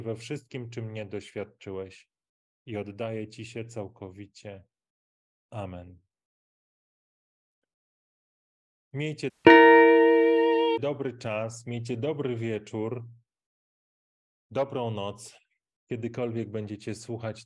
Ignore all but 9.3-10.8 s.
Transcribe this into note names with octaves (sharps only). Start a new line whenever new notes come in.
E4 A#4 A#6